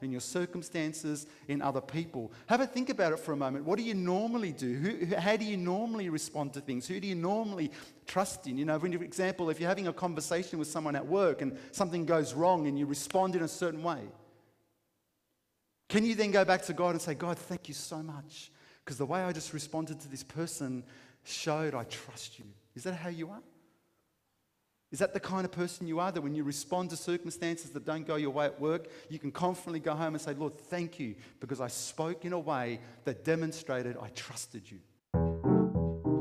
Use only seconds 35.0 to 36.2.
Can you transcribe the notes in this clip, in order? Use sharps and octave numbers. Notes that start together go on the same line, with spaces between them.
E2
C3 D#3 F#3 A3
E2
C3 D#3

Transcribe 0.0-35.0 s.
in your circumstances, in other people? Have a think about it for a moment. What do you normally do? Who, how do you normally respond to things? Who do you normally trust in? You know, for example, if you're having a conversation with someone at work and something goes wrong and you respond in a certain way, can you then go back to God and say, God, thank you so much? Because the way I just responded to this person showed I trust you. Is that how you are? Is that the kind of person you are that when you respond to circumstances that don't go your way at work, you can confidently go home and say, Lord, thank you because I spoke in a way that demonstrated I trusted you?